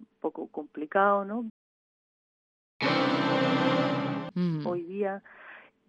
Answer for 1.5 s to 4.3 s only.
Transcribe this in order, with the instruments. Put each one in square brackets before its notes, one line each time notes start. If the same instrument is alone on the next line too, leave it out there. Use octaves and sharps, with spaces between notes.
[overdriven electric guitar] C2 C#3 [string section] E3 C4 D4